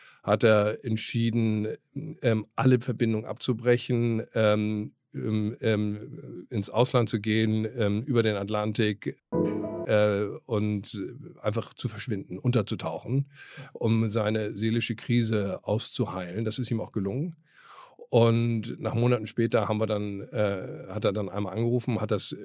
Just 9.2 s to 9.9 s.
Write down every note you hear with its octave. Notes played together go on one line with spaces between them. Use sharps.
G#2 F3 A3 B4
E5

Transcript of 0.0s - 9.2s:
hat er entschieden, ähm, alle Verbindungen abzubrechen, ähm, ähm, ähm, ins Ausland zu gehen, ähm, über den Atlantik